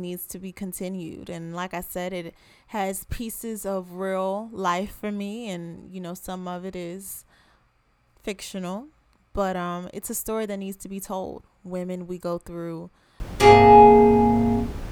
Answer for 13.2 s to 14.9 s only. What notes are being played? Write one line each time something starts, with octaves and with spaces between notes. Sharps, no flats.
G#2 C3 A#3 G#4 G#5 A5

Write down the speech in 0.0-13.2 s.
needs to be continued. And like I said, it has pieces of real life for me, and you know, some of it is fictional, but um, it's a story that needs to be told. Women, we go through